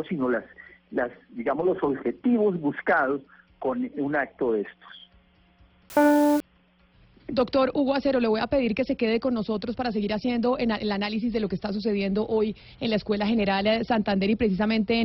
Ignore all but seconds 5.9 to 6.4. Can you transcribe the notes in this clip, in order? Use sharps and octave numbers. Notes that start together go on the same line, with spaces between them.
D4